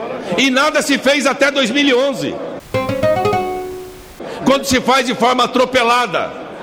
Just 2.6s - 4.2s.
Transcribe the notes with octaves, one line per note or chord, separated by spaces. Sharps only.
C4
C#4
D#4
F#4
G#4
F#4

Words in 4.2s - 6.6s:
quando se faz de forma atropelada.